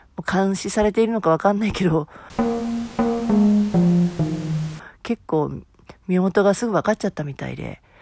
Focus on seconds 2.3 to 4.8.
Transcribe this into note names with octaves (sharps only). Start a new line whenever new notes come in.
A#3
A#3
G#3
F3
D#3